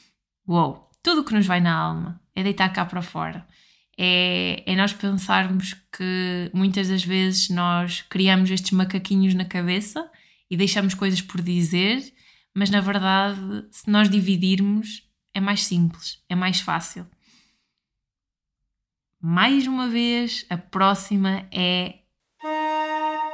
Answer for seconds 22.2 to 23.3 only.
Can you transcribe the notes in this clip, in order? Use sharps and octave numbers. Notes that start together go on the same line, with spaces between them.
D#4 A#5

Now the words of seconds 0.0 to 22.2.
Uou! Tudo o que nos vai na alma é deitar cá para fora. É, é nós pensarmos que muitas das vezes nós criamos estes macaquinhos na cabeça e deixamos coisas por dizer, mas na verdade, se nós dividirmos, é mais simples, é mais fácil. Mais uma vez, a próxima é